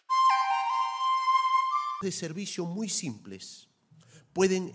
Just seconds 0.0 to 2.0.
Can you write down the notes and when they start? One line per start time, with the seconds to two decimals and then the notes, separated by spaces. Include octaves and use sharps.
0.10 C6
0.30 G5
0.51 A#5
0.66 A#5
0.70 C6
1.71 D6